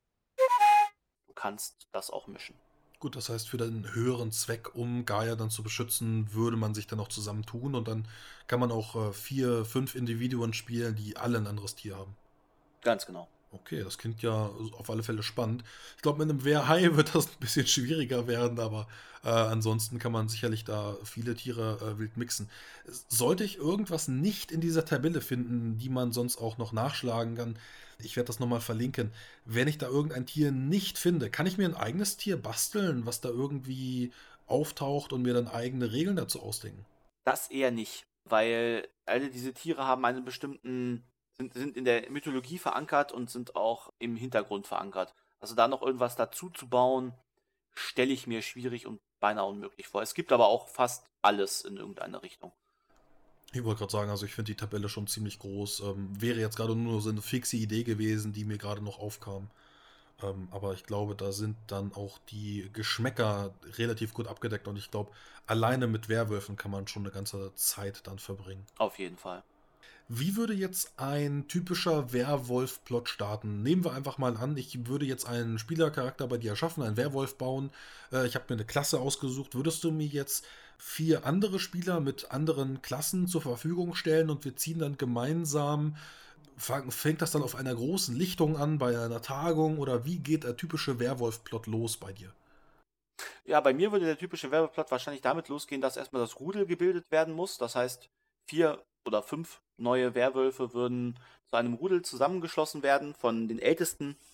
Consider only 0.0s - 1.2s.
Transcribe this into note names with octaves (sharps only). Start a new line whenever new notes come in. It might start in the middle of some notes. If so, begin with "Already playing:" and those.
C5
B5
G#5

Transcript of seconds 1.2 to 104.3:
Du kannst das auch mischen. Gut, das heißt, für den höheren Zweck, um Gaia dann zu beschützen, würde man sich dann auch zusammentun und dann kann man auch äh, vier, fünf Individuen spielen, die alle ein anderes Tier haben. Ganz genau. Okay, das klingt ja auf alle Fälle spannend. Ich glaube, mit einem Wehrhai wird das ein bisschen schwieriger werden, aber äh, ansonsten kann man sicherlich da viele Tiere äh, wild mixen. Sollte ich irgendwas nicht in dieser Tabelle finden, die man sonst auch noch nachschlagen kann, ich werde das nochmal verlinken. Wenn ich da irgendein Tier nicht finde, kann ich mir ein eigenes Tier basteln, was da irgendwie auftaucht und mir dann eigene Regeln dazu ausdenken? Das eher nicht, weil alle diese Tiere haben einen bestimmten sind, sind in der Mythologie verankert und sind auch im Hintergrund verankert. Also da noch irgendwas dazu zu bauen, stelle ich mir schwierig und beinahe unmöglich vor. Es gibt aber auch fast alles in irgendeiner Richtung. Ich wollte gerade sagen, also ich finde die Tabelle schon ziemlich groß. Ähm, wäre jetzt gerade nur so eine fixe Idee gewesen, die mir gerade noch aufkam. Ähm, aber ich glaube, da sind dann auch die Geschmäcker relativ gut abgedeckt und ich glaube, alleine mit Werwölfen kann man schon eine ganze Zeit dann verbringen. Auf jeden Fall. Wie würde jetzt ein typischer Werwolf-Plot starten? Nehmen wir einfach mal an, ich würde jetzt einen Spielercharakter bei dir erschaffen, einen Werwolf bauen. Äh, ich habe mir eine Klasse ausgesucht. Würdest du mir jetzt vier andere Spieler mit anderen Klassen zur Verfügung stellen und wir ziehen dann gemeinsam fängt das dann auf einer großen Lichtung an, bei einer Tagung oder wie geht der typische Werwolf-Plot los bei dir? Ja, bei mir würde der typische Werwolf-Plot wahrscheinlich damit losgehen, dass erstmal das Rudel gebildet werden muss. Das heißt, vier oder fünf neue Werwölfe würden zu einem Rudel zusammengeschlossen werden von den Ältesten